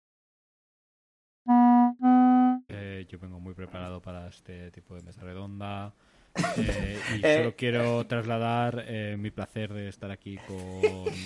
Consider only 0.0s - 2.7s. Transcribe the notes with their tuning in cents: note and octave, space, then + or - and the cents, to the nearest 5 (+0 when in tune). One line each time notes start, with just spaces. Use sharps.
B3 -30
B3 +35